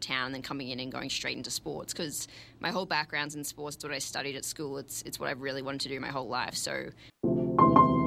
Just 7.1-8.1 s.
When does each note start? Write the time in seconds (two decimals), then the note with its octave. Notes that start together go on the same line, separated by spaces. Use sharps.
7.23 D2 C3 F3
7.59 E1 D2 C3 E3 C6
7.76 C6